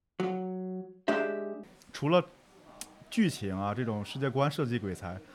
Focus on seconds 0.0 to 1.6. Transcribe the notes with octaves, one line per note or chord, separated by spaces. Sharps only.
F#3
G#3 D4 G4 E5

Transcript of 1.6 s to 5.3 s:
除了剧情啊这种世界观设计鬼才，